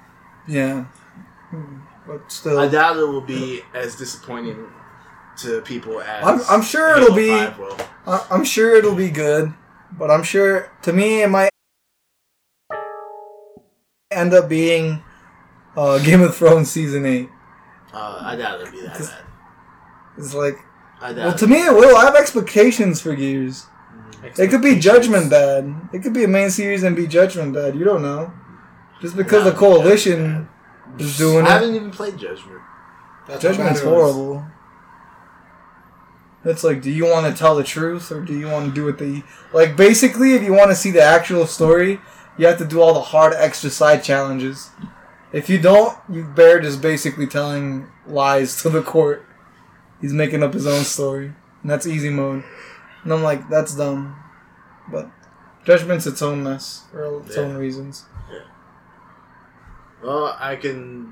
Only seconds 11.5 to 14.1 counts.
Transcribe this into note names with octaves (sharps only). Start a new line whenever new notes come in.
G#4 A4 D5 D#5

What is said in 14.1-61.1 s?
end up being uh, Game of Thrones season eight. Uh, I doubt it'll be that bad. It's like I doubt. well to me it will. I have expectations for Gears. It could be Judgment bad. It could be a main series and be Judgment bad. You don't know. Just because the Not coalition is doing it. I it, haven't even played Judgment. That's Judgment's horrible. It's like, do you want to tell the truth or do you want to do what they like? Basically, if you want to see the actual story, you have to do all the hard extra side challenges. If you don't, you Baird is basically telling lies to the court. He's making up his own story, and that's easy mode. And I'm like, that's dumb. But Judgment's its own mess for its Yeah. own reasons. Yeah. Well, I can